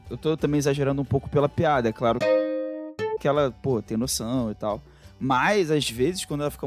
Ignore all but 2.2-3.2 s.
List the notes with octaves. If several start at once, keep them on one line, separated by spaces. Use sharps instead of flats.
D#4 C5 D#5
A4